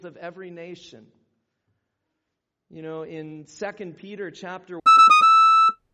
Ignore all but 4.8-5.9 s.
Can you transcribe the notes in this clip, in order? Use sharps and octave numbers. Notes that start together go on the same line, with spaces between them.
E6
E6
D#6
E6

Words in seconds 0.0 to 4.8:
of every nation. You know, in 2 Peter chapter